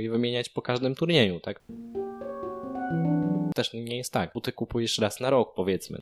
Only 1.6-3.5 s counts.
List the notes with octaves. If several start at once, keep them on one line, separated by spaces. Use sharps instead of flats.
A#3
G4
C#5
F#4
C4
F#5
E3
D4
F#3
G#4